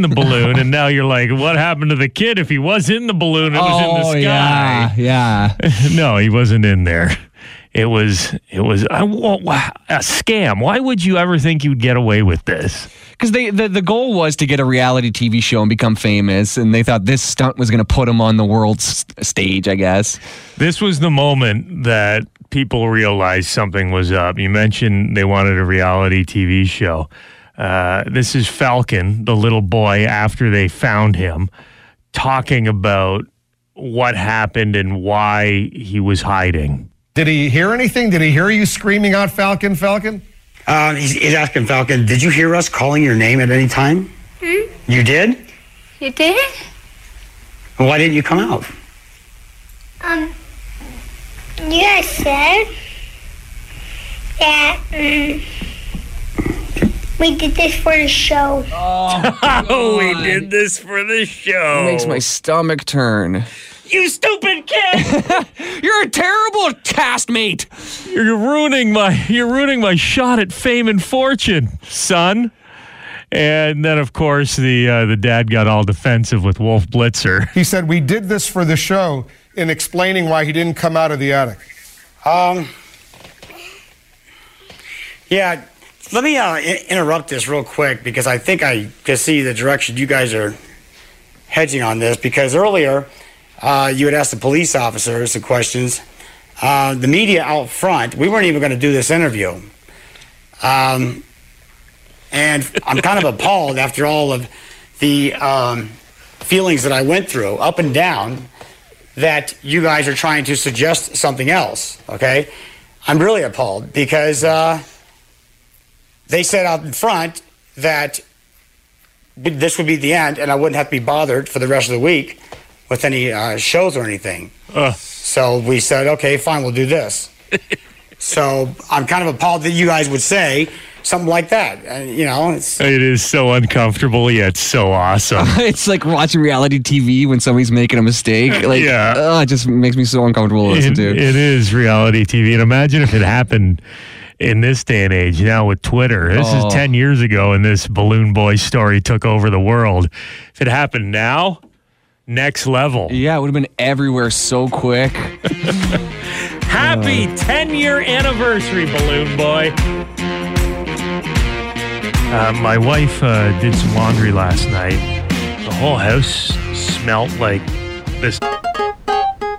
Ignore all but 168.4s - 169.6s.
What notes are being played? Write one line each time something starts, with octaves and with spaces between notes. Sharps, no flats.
G#4 C#5 F5
D#5
F5
G#4 C#5 D#5
G#4 C#5 G5
G#4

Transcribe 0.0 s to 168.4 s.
the balloon, and now you're like, what happened to the kid if he was in the balloon and was in the Oh, sky? yeah. Yeah. no, he wasn't in there. It was, it was wa- a scam. Why would you ever think you'd get away with this? Because they the, the goal was to get a reality TV show and become famous, and they thought this stunt was going to put them on the world s- stage, I guess. This was the moment that people realized something was up. You mentioned they wanted a reality TV show. Uh, this is Falcon, the little boy, after they found him, talking about what happened and why he was hiding. Did he hear anything? Did he hear you screaming out Falcon, Falcon? Uh, he's, he's asking Falcon, did you hear us calling your name at any time? You did? You did? Well, why didn't you come out? Um, you guys said that um, we did this for the show. Oh, we did this for the show. It makes my stomach turn. You stupid kid! You're a terrible castmate. you're ruining my you're ruining my shot at fame and fortune, son. And then, of course, the uh, the dad got all defensive with Wolf Blitzer. He said, We did this for the show in explaining why he didn't come out of the attic. Um, yeah, let me uh, I- interrupt this real quick because I think I can see the direction you guys are hedging on this. Because earlier, uh, you would ask the police officers some questions. Uh, the media out front, we weren't even going to do this interview. Um, and I'm kind of appalled after all of the um, feelings that I went through, up and down, that you guys are trying to suggest something else. Okay, I'm really appalled because uh, they said out in front that this would be the end, and I wouldn't have to be bothered for the rest of the week with any uh, shows or anything. So we said, okay, fine, we'll do this. so I'm kind of appalled that you guys would say something like that. And, you know, it's It is so uncomfortable, yet so awesome. it's like watching reality TV when somebody's making a mistake. Like, Yeah. uh, it just makes me so uncomfortable to It- to. it is reality TV. And imagine if it happened in this day and age now with Twitter. This Oh. is 10 years ago and this Balloon Boy story took over the world. If it happened now, next level. Yeah, it would have been everywhere so quick. Happy 10 year anniversary, Balloon Boy. Uh, my wife uh, did some laundry last night. The whole house smelled like this